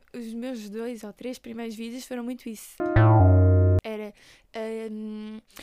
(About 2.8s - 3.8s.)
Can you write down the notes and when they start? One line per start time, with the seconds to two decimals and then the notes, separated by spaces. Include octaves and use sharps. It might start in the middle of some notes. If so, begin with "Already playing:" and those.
Already playing: D#4 F4
2.96 A2
3.20 F#2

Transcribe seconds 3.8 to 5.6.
Era um,